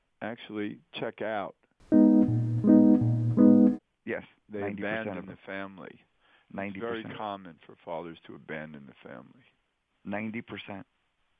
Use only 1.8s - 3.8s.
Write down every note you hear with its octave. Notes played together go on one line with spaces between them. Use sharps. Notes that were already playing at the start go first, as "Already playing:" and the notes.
G#3 B3 D#4
A#2
G#3 B3 D#4
A#2
G#3 B3 D#4